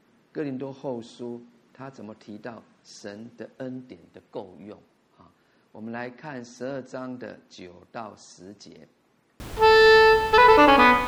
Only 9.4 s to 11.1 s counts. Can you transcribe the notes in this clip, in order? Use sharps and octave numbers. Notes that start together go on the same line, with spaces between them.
A4
A4
B4
A4
D4
C#4
B3